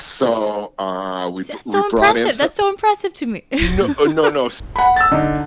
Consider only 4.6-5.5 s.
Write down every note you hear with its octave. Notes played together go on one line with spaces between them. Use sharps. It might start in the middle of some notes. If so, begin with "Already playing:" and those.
F#5 B5
E6 A6
D3 D#4